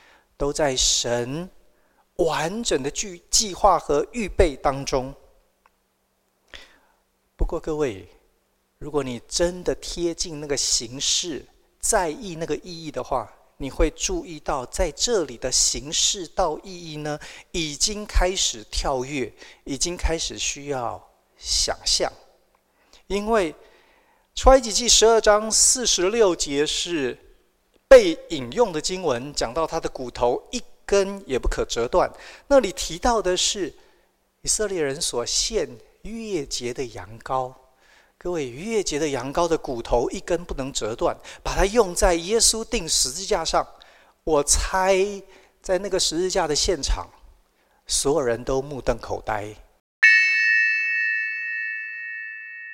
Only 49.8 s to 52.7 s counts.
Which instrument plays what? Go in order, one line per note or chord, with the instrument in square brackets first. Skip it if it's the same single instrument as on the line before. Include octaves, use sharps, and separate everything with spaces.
[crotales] A6 A#6 C#7 E7